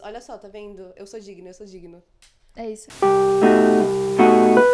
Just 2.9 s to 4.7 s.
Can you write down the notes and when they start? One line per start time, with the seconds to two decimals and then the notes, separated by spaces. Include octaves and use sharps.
3.02 C2 G4
3.42 B2 A3 D#4 F#4
3.80 C2
4.19 B2 A3 D#4 F#4
4.57 B4